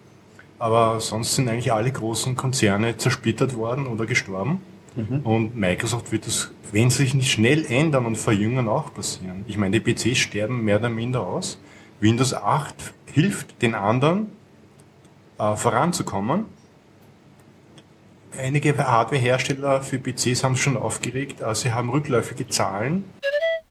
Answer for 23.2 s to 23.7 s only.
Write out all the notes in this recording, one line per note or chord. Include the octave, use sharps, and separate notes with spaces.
C#5
D5
E5